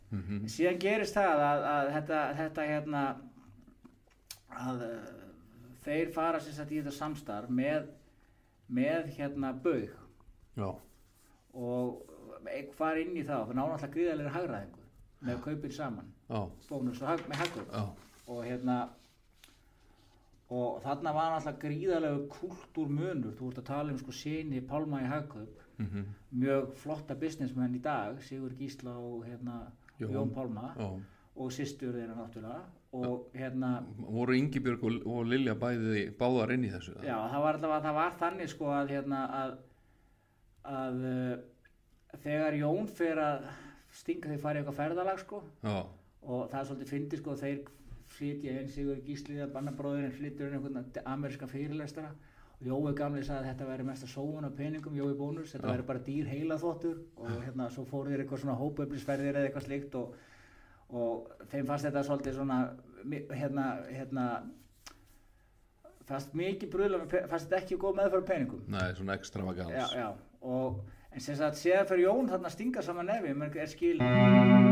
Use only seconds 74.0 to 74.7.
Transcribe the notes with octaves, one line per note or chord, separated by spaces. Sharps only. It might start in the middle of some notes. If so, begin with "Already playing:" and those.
Already playing: B2
G3
G3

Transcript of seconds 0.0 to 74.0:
Mhm, síðan gerist það að, að þetta, þetta hérna að uh, þeir fara sagt í þetta samstarf með með hérna baug. Já, og hvað er inn í það það náðu alltaf gríðalega hagræðingu með kaupin saman. Bónus og hag, með já, og hérna og þarna var alltaf gríðalega kultúrmunur, þú ert að tala um sko síni Pálma í hagkaup. Mhm, mjög flotta businessmenn í dag Sigur Gísla og hérna Jón. Jón, Pálma. Já. Og sýstur þeirra náttúrulega. Og hérna voru Ingibjörg og, og Lilja bæði báðar inn í þessu já það var alltaf það var þannig sko að hérna að að uh, þegar Jón fer að stinga þeir farið eitthvað ferðalag sko. Já, og það er svolítið fyndið sko þeir flytja einn Sigur Gísli að bannabróðurinn flyttur inn einhvern ameríska fyrirlestara og Jói gamli sagði að þetta væri mesta sóun af peningum Jói bónus, þetta væri bara dýr heila þvottur og hérna svo fóru þeir eitthvað svona hópauplisferðir eða eitthvað slikt og, og þeim fannst þetta svolítið svona hérna, hérna fannst mikið bröðla fannst þetta ekki góð meðfæra peningum. Nei, svona extravagans já, já, og en sem sagt séðan fyrir Jón þarna að stinga saman nefi menn er skil